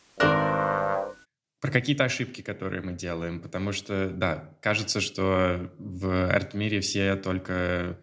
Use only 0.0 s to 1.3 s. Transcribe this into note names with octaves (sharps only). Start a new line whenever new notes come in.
G#1 G2 A#4 C5 D5 F#6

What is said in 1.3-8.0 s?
про какие-то ошибки, которые мы делаем, потому что, да, кажется, что в арт-мире все только